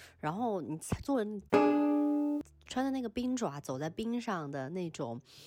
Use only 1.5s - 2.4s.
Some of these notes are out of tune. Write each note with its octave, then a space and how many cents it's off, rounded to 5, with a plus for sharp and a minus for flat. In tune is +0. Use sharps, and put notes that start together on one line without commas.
D4 +0 G#4 +0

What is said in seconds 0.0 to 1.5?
然后你做